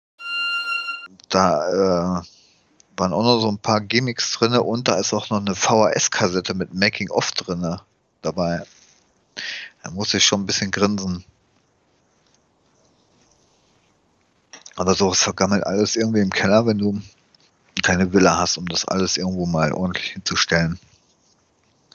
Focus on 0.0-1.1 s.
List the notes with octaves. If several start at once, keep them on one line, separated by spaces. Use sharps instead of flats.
F6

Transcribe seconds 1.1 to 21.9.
da äh, waren auch noch so ein paar Gimmicks drin und da ist auch noch eine VHS-Kassette mit Making of drin dabei. Da muss ich schon ein bisschen grinsen. Aber sowas vergammelt alles irgendwie im Keller, wenn du keine Villa hast, um das alles irgendwo mal ordentlich hinzustellen.